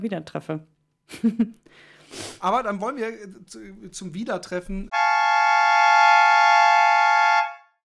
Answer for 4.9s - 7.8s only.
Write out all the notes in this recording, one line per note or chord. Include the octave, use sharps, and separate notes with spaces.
F5 G#5 A5 C#6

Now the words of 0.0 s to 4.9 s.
wieder treffe. Aber dann wollen wir äh, zum Wiedertreffen